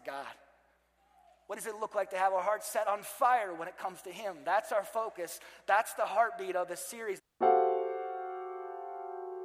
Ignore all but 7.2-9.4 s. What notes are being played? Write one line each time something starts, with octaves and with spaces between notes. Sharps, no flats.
F#4 G4 A4 C5 F5 F#5